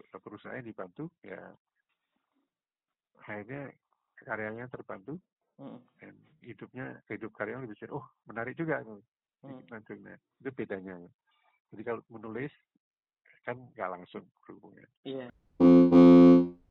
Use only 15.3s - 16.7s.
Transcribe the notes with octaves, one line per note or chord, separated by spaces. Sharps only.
F2
F2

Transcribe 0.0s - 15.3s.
perusahaan dibantu ya akhirnya karyanya terbantu hmm. dan hidupnya hidup karyawan lebih oh menarik juga hmm. nah, itu bedanya jadi kalau menulis kan nggak langsung berhubungan yeah.